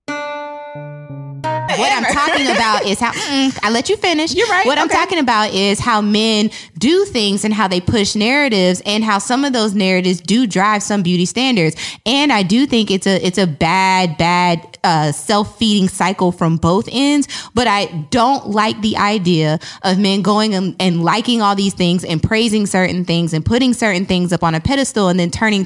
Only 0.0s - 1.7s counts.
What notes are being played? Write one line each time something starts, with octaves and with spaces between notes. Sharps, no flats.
D4
D3
C#3
B2 D#4